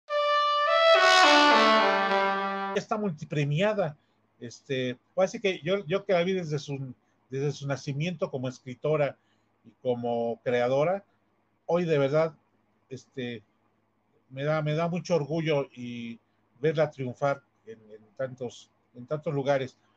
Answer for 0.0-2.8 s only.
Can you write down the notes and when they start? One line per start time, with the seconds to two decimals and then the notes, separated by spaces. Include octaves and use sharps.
0.10 D5
0.67 E5
0.96 F#4
1.24 D4
1.52 A3
1.80 G3
2.09 G3
2.36 G3